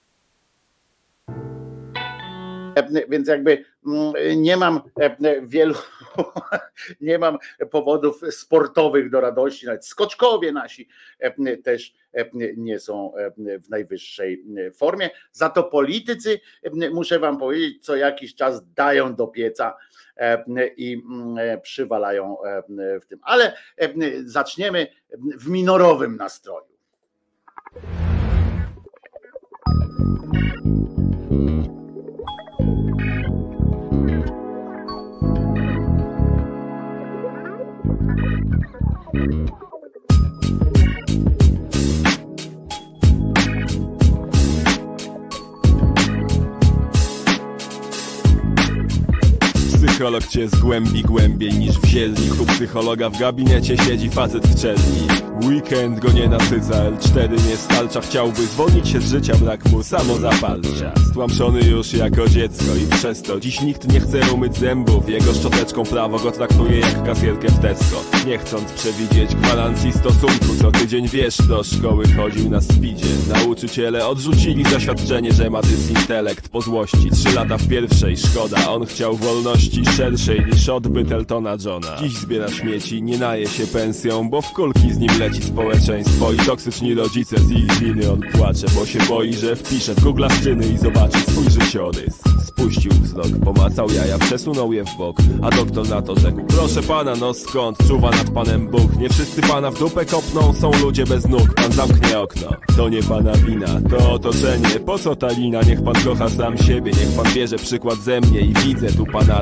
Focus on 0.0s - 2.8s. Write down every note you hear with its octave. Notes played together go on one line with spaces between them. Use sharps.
C2 A3 A4
B4 F#5 A5
F#3 A5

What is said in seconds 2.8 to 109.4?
więc jakby mm, nie mam wielu, nie mam powodów sportowych do radości, nawet skoczkowie nasi też nie są w najwyższej formie. Za to politycy, muszę wam powiedzieć, co jakiś czas dają do pieca i przywalają w tym. Ale zaczniemy w minorowym nastroju. Psycholog cię zgłębi głębiej niż w zielni. U psychologa w gabinecie siedzi facet w czerni. Weekend go nie nasyca, L4 nie stalcza. Chciałby zwolnić się z życia, brak mu samozapalcza Stłamszony już jako dziecko i przez to Dziś nikt nie chce umyć zębów. Jego szczoteczką prawo go traktuje jak kasierkę w Tesco. Nie chcąc przewidzieć gwarancji stosunku Co tydzień wiesz, do szkoły chodził na speedzie. Nauczyciele odrzucili zaświadczenie, że ma dysintelekt Po złości, trzy lata w pierwszej, szkoda. On chciał wolności szerszej niż odbyt Eltona Johna. Dziś zbiera śmieci, nie naje się pensją Bo w kulki z nim leci społeczeństwo I toksyczni rodzice z ich winy on płacze Bo się boi, że wpisze w googlaszczyny i zobaczy swój życiorys Spuścił wzrok, pomacał jaja, przesunął je w bok. A doktor na to rzekł Proszę pana, no skąd? Czuwa nad panem Bóg? Nie wszyscy pana w dupę kopną Są ludzie bez nóg, pan zamknie okno. To nie pana wina, to otoczenie. Po co ta lina? Niech pan kocha sam siebie Niech pan bierze przykład ze mnie I widzę tu pana